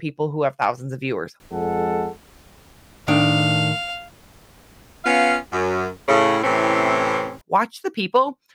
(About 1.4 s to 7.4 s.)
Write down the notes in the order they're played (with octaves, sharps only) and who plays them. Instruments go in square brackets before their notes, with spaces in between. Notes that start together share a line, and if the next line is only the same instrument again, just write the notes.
[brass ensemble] F2 G#3 A4 F#5
[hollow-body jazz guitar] A2 D#3 D4 [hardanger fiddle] F5
[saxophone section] B3 C#4 F4 F5
F#2
A2 C#3
A2 C3 E3 C4 C#4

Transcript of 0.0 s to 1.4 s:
people who have thousands of viewers.